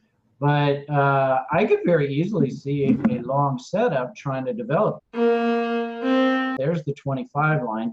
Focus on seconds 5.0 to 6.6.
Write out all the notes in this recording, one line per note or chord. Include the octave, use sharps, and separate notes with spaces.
A#3
C4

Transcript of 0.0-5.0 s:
But uh, I could very easily see a long setup trying to develop.